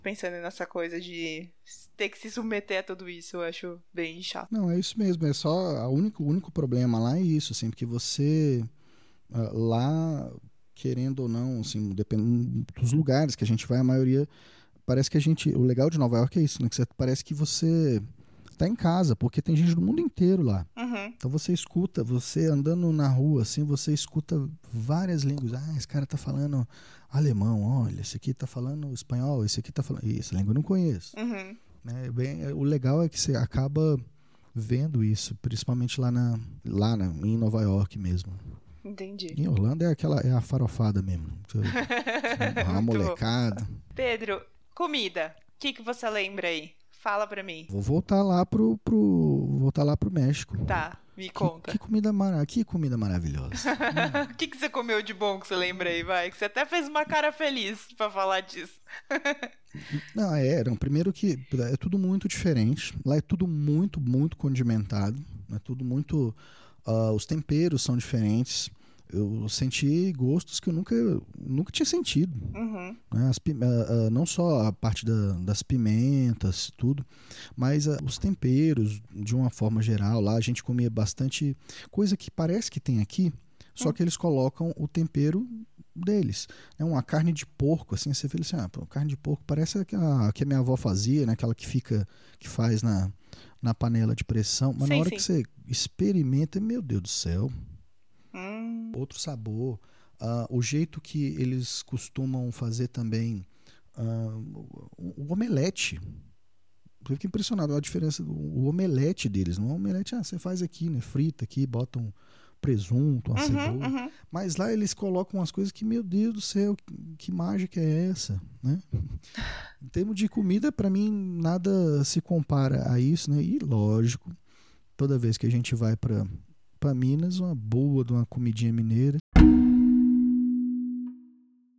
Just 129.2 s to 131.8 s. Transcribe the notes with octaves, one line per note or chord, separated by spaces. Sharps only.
B3 D#4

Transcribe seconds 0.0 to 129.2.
pensando nessa coisa de ter que se submeter a tudo isso. Eu acho bem chato. Não, é isso mesmo. É só a único, o único problema lá é isso, assim, porque você ah, lá, querendo ou não, assim, dependendo dos lugares que a gente vai, a maioria parece que a gente, o legal de Nova York é isso, né? Que você, parece que você tá em casa, porque tem gente do mundo inteiro lá. Uhum. Então você escuta, você andando na rua, assim, você escuta várias línguas. Ah, esse cara tá falando alemão, olha, esse aqui tá falando espanhol, esse aqui tá falando. Essa língua eu não conheço Uhum. Né? Bem, o legal é que você acaba vendo isso, principalmente lá na lá na, em Nova York mesmo. Entendi. Em Orlando é aquela é a farofada mesmo. A molecada. Pedro, comida. O que, que você lembra aí? Fala pra mim. Vou voltar lá pro, pro voltar lá pro México. Tá, me Que, conta. que comida mara, que comida maravilhosa. O que, que você comeu de bom que você lembra aí, vai? Que você até fez uma cara feliz pra falar disso. Não, é, não, primeiro que é tudo muito diferente. Lá é tudo muito, muito condimentado. É tudo muito. ah, os temperos são diferentes. Eu senti gostos que eu nunca, nunca tinha sentido. Uhum. né? As ah, ah, não só a parte da- das pimentas, tudo, mas ah, os temperos, de uma forma geral. Lá a gente comia bastante coisa que parece que tem aqui, só que eles colocam o tempero deles. É uma carne de porco, assim, você vê assim, ah, pô, carne de porco parece a que a, minha avó fazia, né? Aquela que fica, que faz na, na panela de pressão. Mas na Sim, hora sim. que você experimenta, meu Deus do céu, Hum, outro sabor. Ah, o jeito que eles costumam fazer também ah, o, o omelete. Eu fiquei impressionado a diferença do o omelete deles. Não é um omelete, ah, você faz aqui, né? Frita aqui, bota um presunto, uma Uhum, cebola. uhum. Mas lá eles colocam umas coisas que, meu Deus do céu, que, que mágica é essa, né? em termos de comida, pra mim, nada se compara a isso, né? E lógico, toda vez que a gente vai pra para Minas, uma boa de uma comidinha mineira.